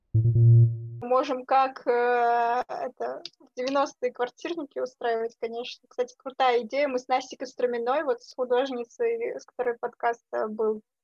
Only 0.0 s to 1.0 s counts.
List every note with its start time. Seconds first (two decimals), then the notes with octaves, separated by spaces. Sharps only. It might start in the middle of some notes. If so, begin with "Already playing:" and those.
0.14 A2
0.24 A#2
0.35 A#2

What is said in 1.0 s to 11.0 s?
Можем как э, это, 90-е квартирники устраивать, конечно. Кстати, крутая идея. Мы с Настей Костроминой, вот с художницей, с которой подкаст был